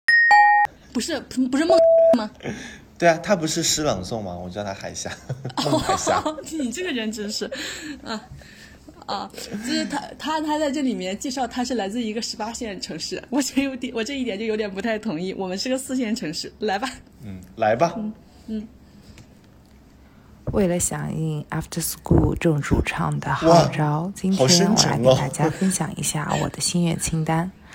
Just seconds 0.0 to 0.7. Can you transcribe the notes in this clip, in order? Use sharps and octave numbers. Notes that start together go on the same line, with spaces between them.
A#6
G#5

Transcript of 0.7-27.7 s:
不是，不是梦吗？对啊，他不是诗朗诵吗？我叫他海峡，海峡。你这个人真是，啊啊，就是他他他在这里面介绍他是来自一个十八线城市，我这有点我这一点就有点不太同意，我们是个四线城市，来吧。嗯，来吧。嗯嗯。为了响应 After School 正主唱的号召，今天我来给大家分享一下我的心愿清单。